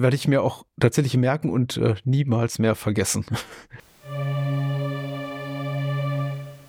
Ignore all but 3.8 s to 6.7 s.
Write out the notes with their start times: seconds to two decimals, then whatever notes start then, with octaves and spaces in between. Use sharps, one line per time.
3.99 C#3 D5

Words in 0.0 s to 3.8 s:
Werde ich mir auch tatsächlich merken und äh, niemals mehr vergessen.